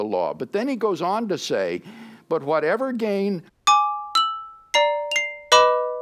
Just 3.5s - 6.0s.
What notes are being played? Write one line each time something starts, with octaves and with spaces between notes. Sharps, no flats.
G#5 D6
E6 F#7
D5 A#5 C7
C7 F7
B4 D#5 B5 D6 E7